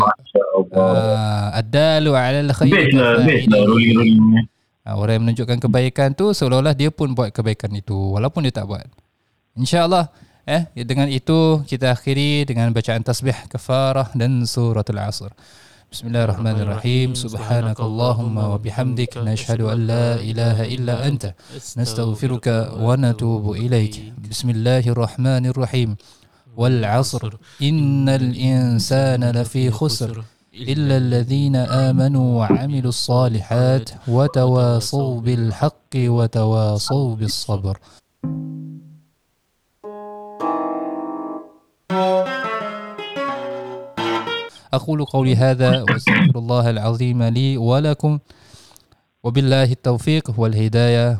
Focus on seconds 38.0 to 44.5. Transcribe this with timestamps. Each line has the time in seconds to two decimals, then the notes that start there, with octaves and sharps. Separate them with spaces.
38.24 D#3 C4
39.84 G#3
40.40 D#3 E3 C4 F#5
41.90 F#3
42.26 C4
42.44 A3
42.60 G#3
42.98 G#4
43.16 C#4
43.28 B2
43.97 A2
44.27 A#4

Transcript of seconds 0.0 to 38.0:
Masya-Allah. uh, adalu alal khair. Lah, lah uh, orang yang menunjukkan kebaikan tu seolah-olah dia pun buat kebaikan itu walaupun dia tak buat. Insyaallah eh dengan itu kita akhiri dengan bacaan tasbih kafarah dan suratul asr بسم الله الرحمن الرحيم سبحانك اللهم وبحمدك نشهد أن لا إله إلا أنت نستغفرك ونتوب إليك بسم الله الرحمن الرحيم والعصر إن الإنسان لفي خسر إلا الذين آمنوا وعملوا الصالحات وتواصوا بالحق وتواصوا بالصبر